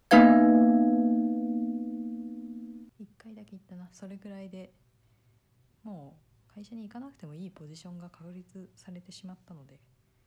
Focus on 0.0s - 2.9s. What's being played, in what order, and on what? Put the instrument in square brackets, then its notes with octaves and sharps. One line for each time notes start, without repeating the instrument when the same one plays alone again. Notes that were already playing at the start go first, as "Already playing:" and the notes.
[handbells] A#3 B3 D#4 B4 F5 G#6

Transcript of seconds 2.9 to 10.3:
1回だけ行ったな。それぐらいでもう会社に行かなくてもいいポジションが確立されてしまったので